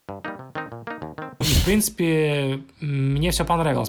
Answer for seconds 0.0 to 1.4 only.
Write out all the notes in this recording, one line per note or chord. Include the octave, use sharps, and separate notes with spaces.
G2
G3 A#3 D#4
C3
D#3 C4 D#4
A#2
A#3 D#4
D#2
D#3 C4